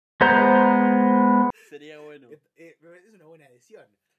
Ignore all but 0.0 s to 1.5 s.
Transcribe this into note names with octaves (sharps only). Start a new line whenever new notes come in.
G#3 B3 C5 A#5 G6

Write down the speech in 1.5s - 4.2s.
Sería bueno. Eh, eh, parece una buena adición.